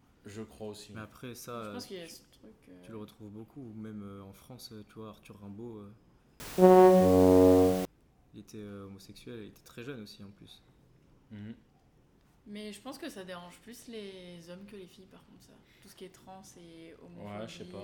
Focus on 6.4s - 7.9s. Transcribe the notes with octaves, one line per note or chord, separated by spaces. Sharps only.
F#3
F#2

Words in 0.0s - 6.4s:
Je crois aussi. Mais après ça, Je euh, pense qu'il y a ce truc. euh, tu le retrouves beaucoup. Ou même euh, en France, tu vois, Arthur Rimbaud, euh,